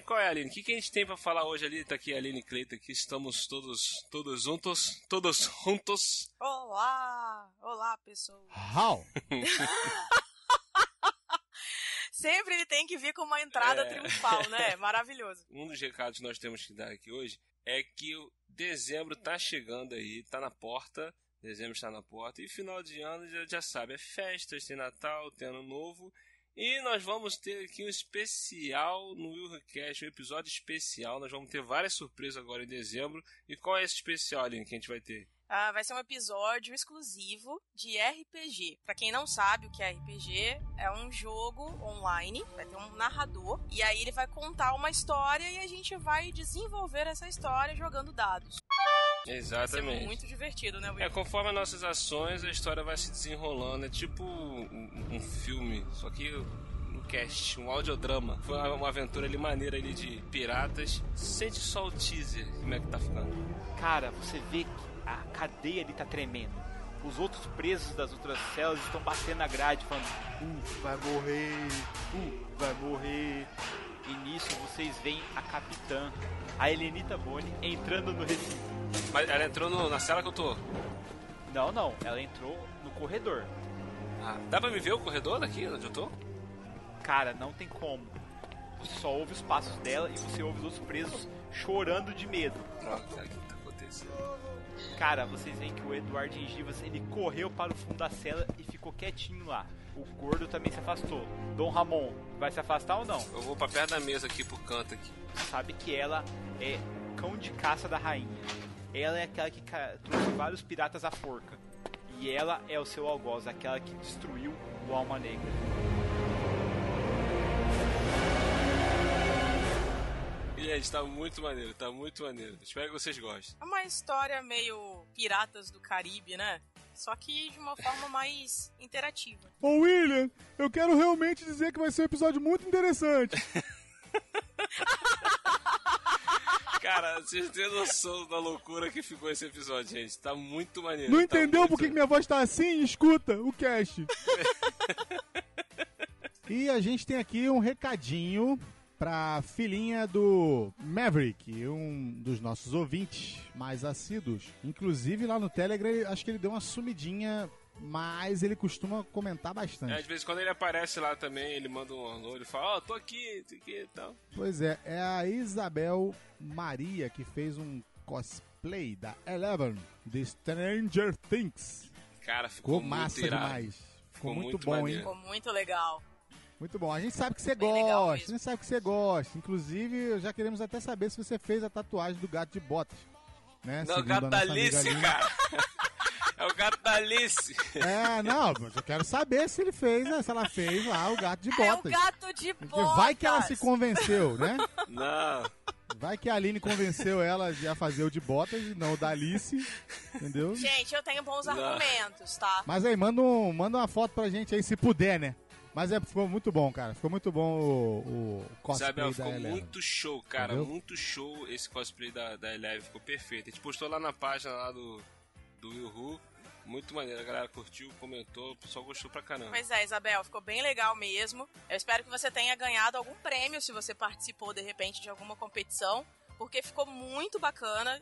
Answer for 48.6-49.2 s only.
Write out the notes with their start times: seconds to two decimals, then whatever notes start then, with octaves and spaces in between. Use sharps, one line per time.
48.71 C#6
48.78 G5
48.86 D5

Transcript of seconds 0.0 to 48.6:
qual é, Aline? O que, que a gente tem para falar hoje ali? Tá aqui a Aline Cleita, aqui estamos todos, todos juntos, todos juntos. Olá! Olá, pessoal. How? Sempre ele tem que vir com uma entrada É. triunfal, né? Maravilhoso. Um dos recados que nós temos que dar aqui hoje é que o dezembro tá chegando aí, tá na porta. Dezembro está na porta. E final de ano já, já sabe, é festas, tem Natal, tem Ano Novo. E nós vamos ter aqui um especial no Willcast, um episódio especial. Nós vamos ter várias surpresas agora em dezembro. E qual é esse especial, Aline, que a gente vai ter? Ah, vai ser um episódio exclusivo de RPG. Pra quem não sabe o que é RPG, é um jogo online, vai ter um narrador e aí ele vai contar uma história e a gente vai desenvolver essa história jogando dados.